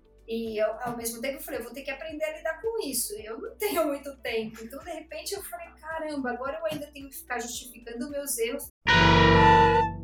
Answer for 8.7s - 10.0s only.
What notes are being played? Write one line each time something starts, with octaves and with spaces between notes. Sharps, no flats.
F#1 E3 A#4 B4
A5